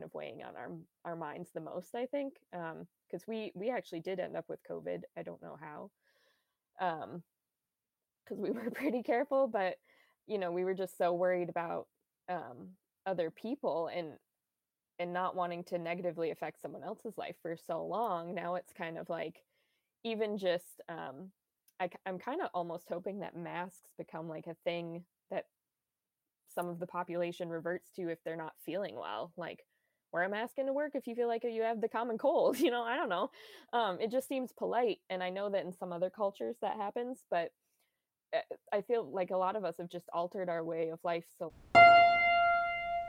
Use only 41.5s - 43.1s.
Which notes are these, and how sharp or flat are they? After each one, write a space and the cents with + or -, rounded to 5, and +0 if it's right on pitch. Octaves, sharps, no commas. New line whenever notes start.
F5 -20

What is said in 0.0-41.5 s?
of weighing on our our minds the most i think um because we we actually did end up with covid i don't know how um because we were pretty careful but you know we were just so worried about um, other people and and not wanting to negatively affect someone else's life for so long. Now it's kind of like even just um, I, i'm kind of almost hoping that masks become like a thing that some of the population reverts to if they're not feeling well. Like wear a mask into work if you feel like you have the common cold you know i don't know. Um, it just seems polite and i know that in some other cultures that happens but I feel like a lot of us have just altered our way of life so